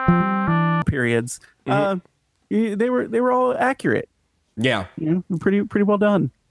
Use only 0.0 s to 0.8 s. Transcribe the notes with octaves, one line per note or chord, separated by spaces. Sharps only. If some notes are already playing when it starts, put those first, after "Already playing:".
Already playing: C4
F3
G3
E3 D4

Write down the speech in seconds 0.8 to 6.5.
periods. Uh, they were they were all accurate. Yeah. You know, pretty pretty well done,